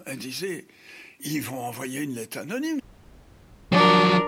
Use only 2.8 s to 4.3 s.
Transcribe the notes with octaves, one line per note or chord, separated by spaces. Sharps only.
F3 F#3 D4 A#4